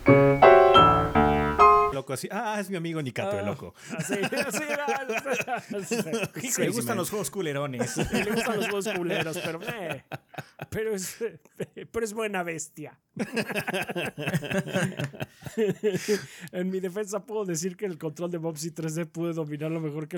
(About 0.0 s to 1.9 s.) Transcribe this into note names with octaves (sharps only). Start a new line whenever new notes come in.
C#3 C#5 C#7
F#4 G4 C5 C#5 E5 F#5
A1 D2 E6 G7
D2
G#4 F5 C6 D#6